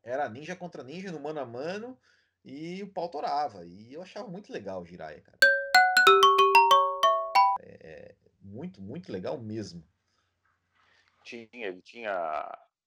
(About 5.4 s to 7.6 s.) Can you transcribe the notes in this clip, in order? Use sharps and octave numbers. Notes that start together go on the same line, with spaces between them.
C#5 G6
F#5 F#6
F#6
G4 E6
C#6
G4 C#6
A#5
C#5 C#6
E5 C#6
G5 B5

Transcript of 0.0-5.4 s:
Era ninja contra ninja no mano a mano e o pau torava. E eu achava muito legal o Jiraiya, cara.